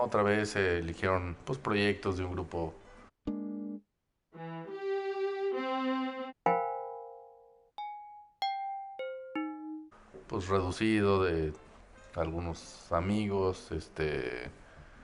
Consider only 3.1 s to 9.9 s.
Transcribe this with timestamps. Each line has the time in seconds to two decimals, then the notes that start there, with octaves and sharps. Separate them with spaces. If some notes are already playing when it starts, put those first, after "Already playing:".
3.27 G#3 A#3 D4
4.35 E3
4.73 G4
5.56 C4
6.46 A#4 C5 F5 G5 G#5 B5
7.78 G#5
8.42 G5
8.99 C5
9.36 D#4